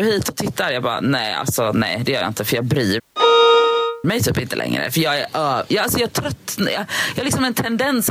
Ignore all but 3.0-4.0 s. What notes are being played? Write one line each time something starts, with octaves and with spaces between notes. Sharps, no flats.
A#4 D#6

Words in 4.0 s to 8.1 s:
mig typ inte längre. För jag är, ö- jag, alltså, jag, tröttnar, jag, jag har liksom en tendens